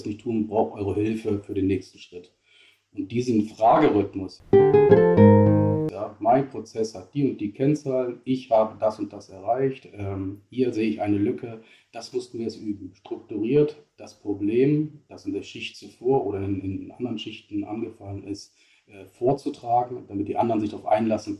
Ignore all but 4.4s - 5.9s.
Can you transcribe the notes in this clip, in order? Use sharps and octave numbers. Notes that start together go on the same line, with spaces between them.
G4
D3
G#4
F3 G#4
A4
G#2 A#4
D#3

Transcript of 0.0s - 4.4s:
nicht tun, brauche eure Hilfe für den nächsten Schritt. Und diesen Fragerhythmus,